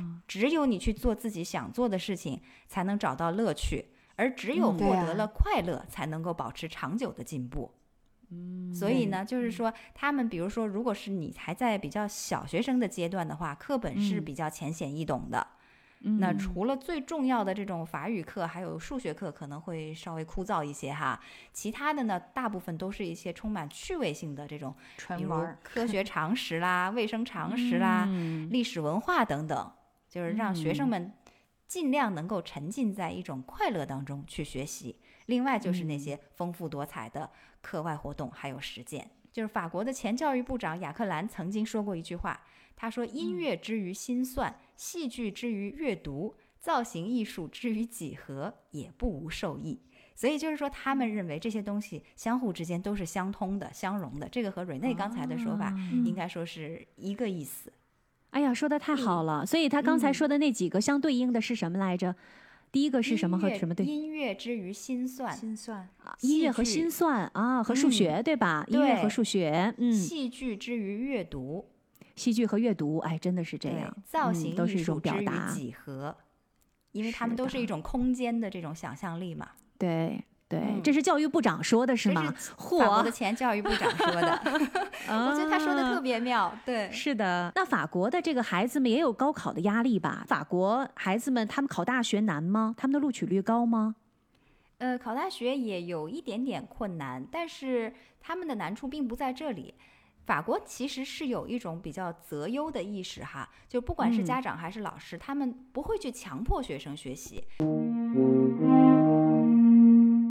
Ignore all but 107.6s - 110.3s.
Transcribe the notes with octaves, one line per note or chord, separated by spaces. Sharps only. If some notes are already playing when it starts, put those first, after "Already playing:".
Already playing: D#3
A#3
C3
D#3 C4
A#3